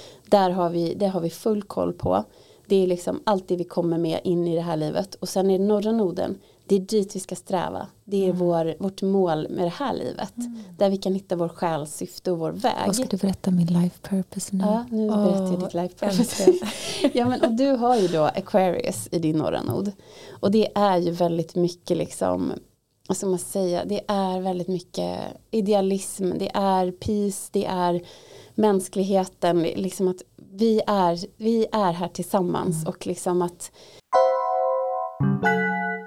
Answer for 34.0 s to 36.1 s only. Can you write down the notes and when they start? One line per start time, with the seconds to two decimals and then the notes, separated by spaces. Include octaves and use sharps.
34.13 C5 E5 F#5 B5 C6
35.20 C#3 G3
35.42 F#3 A4 F5 G#5 F#6 B6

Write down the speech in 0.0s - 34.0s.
Där har vi, det har vi full koll på. Det är liksom allt det vi kommer med in i det här livet. Och sen är norra noden, det är dit vi ska sträva. Det är mm. vår, vårt mål med det här livet. Mm. Där vi kan hitta vår själs syfte och vår väg. Vad ska du berätta min life purpose nu? Ja, nu oh, berättar jag ditt life purpose. ja, men, och du har ju då Aquarius i din norra nod. Och det är ju väldigt mycket liksom ska man säga, det är väldigt mycket idealism, det är peace, det är mänskligheten, liksom att vi är, vi är här tillsammans mm. och liksom att